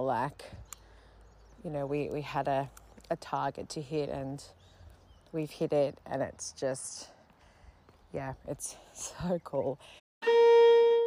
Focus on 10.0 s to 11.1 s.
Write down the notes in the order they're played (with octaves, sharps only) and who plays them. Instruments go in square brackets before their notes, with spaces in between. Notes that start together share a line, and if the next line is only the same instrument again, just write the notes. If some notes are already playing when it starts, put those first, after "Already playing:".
[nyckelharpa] A#4